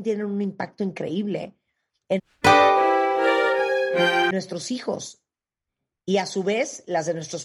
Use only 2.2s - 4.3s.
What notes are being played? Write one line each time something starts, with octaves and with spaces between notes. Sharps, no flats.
D4 G4 A4 B4 D5 D#5
E4 C5
A#4 D5
G#5
F3 G5